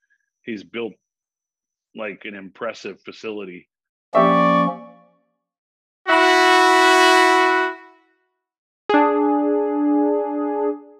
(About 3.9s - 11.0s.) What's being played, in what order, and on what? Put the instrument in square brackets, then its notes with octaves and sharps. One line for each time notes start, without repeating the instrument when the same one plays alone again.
[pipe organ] F3 A#3 C#4 [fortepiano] G4 E5 [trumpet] D5 [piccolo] C#6
[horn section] E4 F#4
[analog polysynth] D4 G#4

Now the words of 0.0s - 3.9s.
he's built like an impressive facility